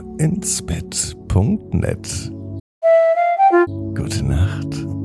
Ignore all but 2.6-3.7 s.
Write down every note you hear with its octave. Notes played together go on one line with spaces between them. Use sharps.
E5
F5
G5
F4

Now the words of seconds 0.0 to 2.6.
ins Bett.net.